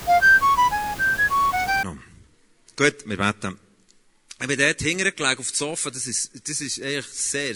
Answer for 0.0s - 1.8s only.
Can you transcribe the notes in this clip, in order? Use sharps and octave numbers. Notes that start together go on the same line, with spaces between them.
F5
G6
C#6
B5
G#5
G6
G#6
C#6
F#5
G5